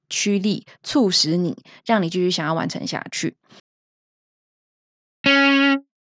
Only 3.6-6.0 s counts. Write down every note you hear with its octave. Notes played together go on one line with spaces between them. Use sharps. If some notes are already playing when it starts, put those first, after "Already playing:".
C#4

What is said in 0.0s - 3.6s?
驱力促使你，让你继续想要完成下去。